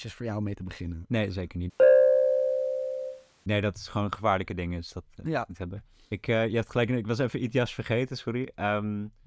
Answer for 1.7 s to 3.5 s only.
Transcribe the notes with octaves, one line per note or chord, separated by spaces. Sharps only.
C5 D5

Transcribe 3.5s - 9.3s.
Nee, dat is gewoon gevaarlijke dingen. Dus dat eh, Ja. niet hebben. Ik, je had gelijk, ik was even ETF's vergeten, sorry. Ehm,